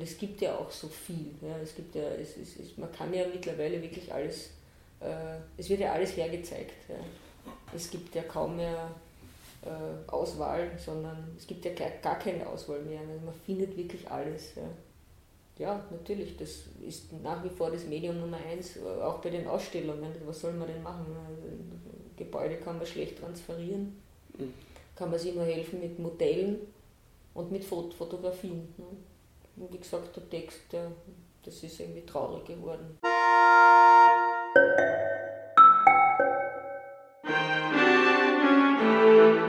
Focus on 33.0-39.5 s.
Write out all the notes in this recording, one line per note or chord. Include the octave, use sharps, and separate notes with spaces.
F4 A#4 A#5
C#5
E5
E6
G5
C#5
D#3 C5 G5
C4 D4 F#4 G4 A5
C#4 D4
E3 A3 G4 A4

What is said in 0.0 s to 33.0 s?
Es gibt ja auch so viel. Ja. Es gibt ja, es, es, es, man kann ja mittlerweile wirklich alles, äh, es wird ja alles hergezeigt. Ja. Es gibt ja kaum mehr äh, Auswahl, sondern es gibt ja gar, gar keine Auswahl mehr. Also man findet wirklich alles. Ja. Ja, natürlich, das ist nach wie vor das Medium Nummer eins, äh, auch bei den Ausstellungen. Was soll man denn machen? Gebäude kann man schlecht transferieren. Mhm. Kann man sich nur helfen mit Modellen und mit Fot Fotografien. Ne? Und wie gesagt, der Text, der, das ist irgendwie traurig geworden.